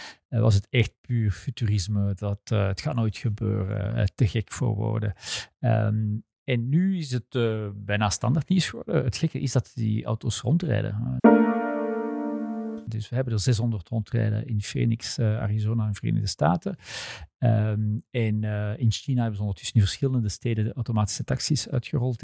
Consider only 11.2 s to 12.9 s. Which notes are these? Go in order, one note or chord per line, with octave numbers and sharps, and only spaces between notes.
A3 A#3 D4 A#4